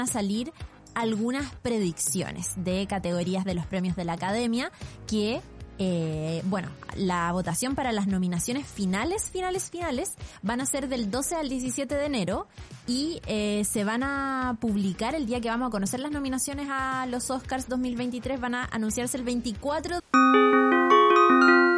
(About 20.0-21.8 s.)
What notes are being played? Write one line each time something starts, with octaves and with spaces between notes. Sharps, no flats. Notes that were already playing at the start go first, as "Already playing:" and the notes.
C4 D#6
G#4
C4
F4
G#4 C#6
F4
D#6
C4
F6
F4